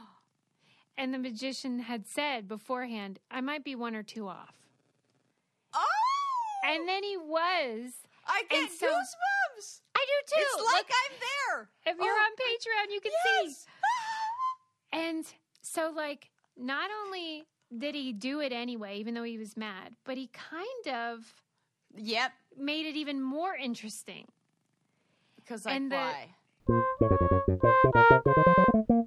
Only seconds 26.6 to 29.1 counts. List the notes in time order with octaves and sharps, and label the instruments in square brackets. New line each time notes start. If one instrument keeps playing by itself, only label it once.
[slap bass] A#2 [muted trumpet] C5
[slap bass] A2 [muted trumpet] C#5
[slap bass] F#2
F2
F#2
F#2
[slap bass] A#2 [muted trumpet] C5
[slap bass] C3
[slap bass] A#2 [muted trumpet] A#4
[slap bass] C3
[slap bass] C#3 [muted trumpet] C5
[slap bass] D#3
F3
F#3
A#3
A3
A#3